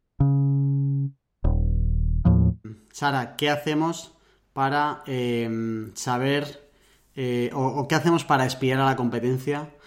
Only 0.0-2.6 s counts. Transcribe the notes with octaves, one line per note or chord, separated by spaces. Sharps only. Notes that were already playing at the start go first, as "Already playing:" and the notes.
C#3
D#1
D#2 A2 F3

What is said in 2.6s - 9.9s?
Sara, ¿qué hacemos para eh, saber o, qué hacemos para espiar a la competencia,